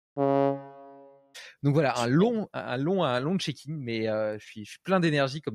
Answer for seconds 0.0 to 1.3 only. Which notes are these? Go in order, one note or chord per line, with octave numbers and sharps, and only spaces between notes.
C#3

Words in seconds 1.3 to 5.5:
Donc voilà, un long, un long, un long check-in, mais je suis plein d'énergie comme